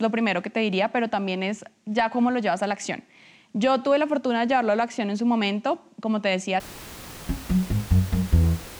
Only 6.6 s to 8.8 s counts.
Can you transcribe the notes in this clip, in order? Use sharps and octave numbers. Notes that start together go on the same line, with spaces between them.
C#4
F#3
G#2
F#2
F#2
E2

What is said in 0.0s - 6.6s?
lo primero que te diría, pero también es ya cómo lo llevas a la acción. Yo tuve la fortuna de llevarlo a la acción en su momento, como te decía,